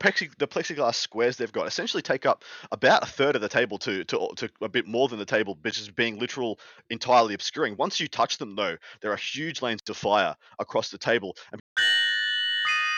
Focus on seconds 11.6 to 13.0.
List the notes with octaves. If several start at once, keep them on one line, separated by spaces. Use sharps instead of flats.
F#6 G6 A6 A#6 F#7
D#6 C7 D#7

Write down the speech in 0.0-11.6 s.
plexi, the plexiglass squares they've got essentially take up about a third of the table to to to a bit more than the table, which is being literal entirely obscuring. Once you touch them though, there are huge lanes of fire across the table, and